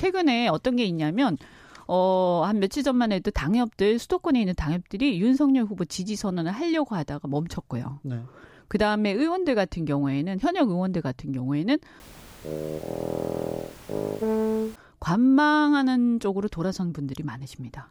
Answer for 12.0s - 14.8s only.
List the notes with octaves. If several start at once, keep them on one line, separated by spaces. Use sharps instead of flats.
D#2
E1
G#1
A3